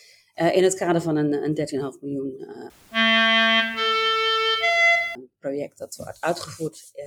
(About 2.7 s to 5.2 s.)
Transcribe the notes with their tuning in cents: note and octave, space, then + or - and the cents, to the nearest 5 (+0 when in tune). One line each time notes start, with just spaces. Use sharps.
A3 +40
A4 +20
F5 -45